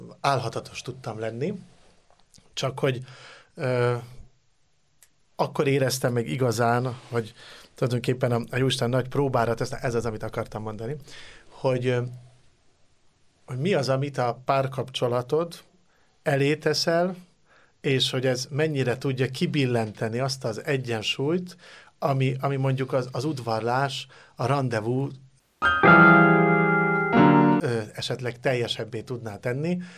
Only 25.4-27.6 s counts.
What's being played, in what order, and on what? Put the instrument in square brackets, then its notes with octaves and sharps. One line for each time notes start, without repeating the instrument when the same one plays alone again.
[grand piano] D#6 F6 G6
[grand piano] E3 F3 G3 [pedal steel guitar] G4 G#4 F5
[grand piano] D3 F#3 A#3